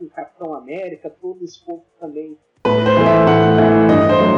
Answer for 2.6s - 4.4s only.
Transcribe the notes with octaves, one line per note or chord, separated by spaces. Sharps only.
A2 B4
C5
E3 A3
E5
A2 F#5
E3 A3
G2 D#5
C5
F#3 A3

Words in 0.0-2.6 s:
com o Capitão América, todo esse povo também